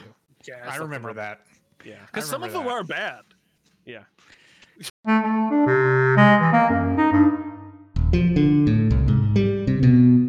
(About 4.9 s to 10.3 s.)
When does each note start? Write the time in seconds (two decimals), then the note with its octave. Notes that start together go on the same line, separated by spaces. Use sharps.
5.07 A3
5.23 A3
5.51 D4
5.66 C3
6.17 G#3
6.41 E3
6.53 A#3
6.70 F#2
6.97 D#4
7.12 G2
7.96 D#1
8.13 F3
8.36 D3
8.67 A2
8.91 C2
9.08 G#2
9.36 G3
9.67 C3
9.83 B2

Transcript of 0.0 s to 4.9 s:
they do. Yeah, I remember that. Yeah. because some of them remember are bad. Yeah.